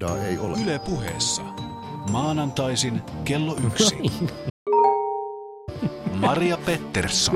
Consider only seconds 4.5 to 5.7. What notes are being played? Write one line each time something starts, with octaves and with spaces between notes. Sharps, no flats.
G#4
A#5
A4
G5